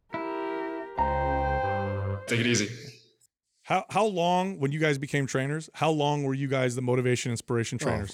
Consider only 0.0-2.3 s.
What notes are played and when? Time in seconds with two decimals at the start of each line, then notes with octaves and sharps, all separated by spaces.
0.14 E4 G4 A#4
0.99 C#2 C5 G5 A#5
1.63 G2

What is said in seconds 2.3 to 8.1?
Take it easy. How how long when you guys became trainers? How long were you guys the motivation inspiration oh, trainers?